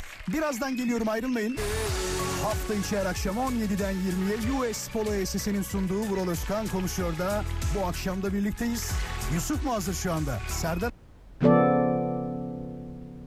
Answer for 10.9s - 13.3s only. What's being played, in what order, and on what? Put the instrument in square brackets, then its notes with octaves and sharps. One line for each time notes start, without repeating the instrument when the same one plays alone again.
[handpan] C#3 F3 B3 A4 D5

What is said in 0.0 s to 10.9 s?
Birazdan geliyorum ayrılmayın. Hafta içi her akşam 17'den 20'ye US Polo SS'nin sunduğu Vural Özkan konuşuyor da bu akşam da birlikteyiz. Yusuf mu hazır şu anda? Serdar